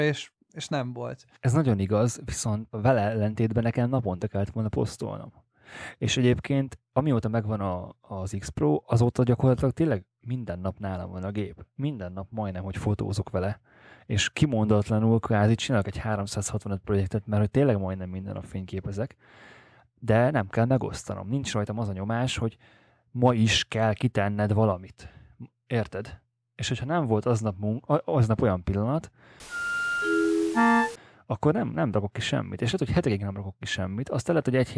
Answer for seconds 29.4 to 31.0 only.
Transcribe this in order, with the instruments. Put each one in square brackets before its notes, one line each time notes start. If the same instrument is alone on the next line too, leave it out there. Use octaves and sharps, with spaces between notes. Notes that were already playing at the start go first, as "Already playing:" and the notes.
[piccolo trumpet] F6
[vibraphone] E4 G#4
[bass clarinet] A#3 [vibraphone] A#4 [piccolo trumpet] A5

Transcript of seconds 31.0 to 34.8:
akkor nem, nem rakok ki semmit. És lehet, hogy hetekig nem rakok ki semmit, aztán lehet, hogy